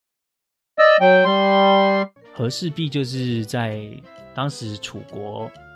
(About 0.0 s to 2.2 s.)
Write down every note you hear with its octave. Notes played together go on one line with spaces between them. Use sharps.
D5 D#5 E6
F#3 G5
G3 C6